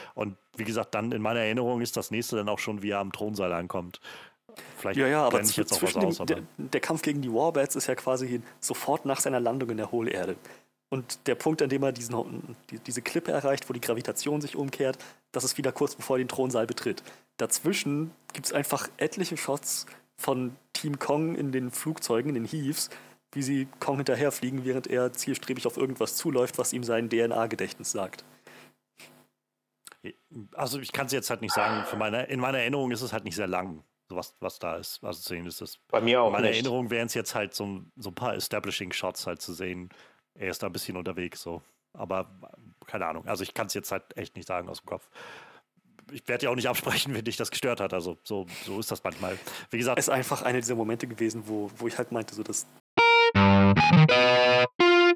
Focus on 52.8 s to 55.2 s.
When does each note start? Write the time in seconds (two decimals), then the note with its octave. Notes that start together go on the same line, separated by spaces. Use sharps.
52.99 A#4
53.35 G2
53.77 D#2 G#5
53.93 D#3 F3
54.09 B4 D#5
54.80 F4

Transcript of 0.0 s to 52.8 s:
Und wie gesagt, dann in meiner Erinnerung ist das nächste dann auch schon, wie er am Thronsaal ankommt. Vielleicht ja, ja, aber ich jetzt auch was aus. Dem, der, der, Kampf gegen die Warbats ist ja quasi sofort nach seiner Landung in der Hohlerde. Und der Punkt, an dem er diesen, die, diese Klippe erreicht, wo die Gravitation sich umkehrt, das ist wieder kurz bevor er den Thronsaal betritt. Dazwischen gibt es einfach etliche Shots von Team Kong in den Flugzeugen, in den Heaves, wie sie Kong hinterherfliegen, während er zielstrebig auf irgendwas zuläuft, was ihm sein DNA-Gedächtnis sagt. Also ich kann es jetzt halt nicht sagen. Meine, in meiner Erinnerung ist es halt nicht sehr lang, was, was da ist. Also zu sehen ist. Bei mir auch. In meiner nicht. Erinnerung wären es jetzt halt so, so ein paar Establishing-Shots halt zu sehen. Er ist da ein bisschen unterwegs so. Aber keine Ahnung. Also ich kann es jetzt halt echt nicht sagen aus dem Kopf ich werde ja auch nicht absprechen, wenn dich das gestört hat. Also so, so ist das manchmal. Wie gesagt. Es ist einfach einer dieser Momente gewesen, wo, wo ich halt meinte, so dass